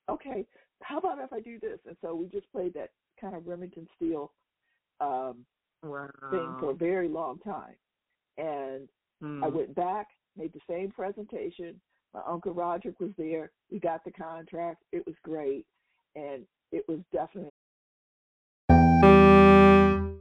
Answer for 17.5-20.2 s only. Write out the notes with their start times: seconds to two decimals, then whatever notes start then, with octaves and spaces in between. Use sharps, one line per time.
18.70 E2 G5
19.02 G3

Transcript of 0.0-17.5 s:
Okay, how about if I do this? And so we just played that kind of Remington Steele um, wow. thing for a very long time. And mm. I went back, made the same presentation, my uncle Roderick was there. We got the contract. It was great, and it was definitely